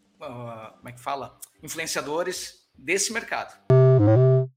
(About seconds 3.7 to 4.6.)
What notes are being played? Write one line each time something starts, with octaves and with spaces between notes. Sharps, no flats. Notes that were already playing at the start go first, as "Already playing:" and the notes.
Already playing: C3
G#2
A2
C3